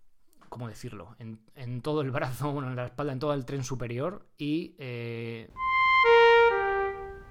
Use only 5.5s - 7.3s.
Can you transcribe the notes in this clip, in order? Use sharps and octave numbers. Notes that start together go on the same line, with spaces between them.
C6
A#4
G4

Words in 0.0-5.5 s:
¿cómo decirlo? En, todo el brazo, bueno, en la espalda, en todo el tren superior y eh,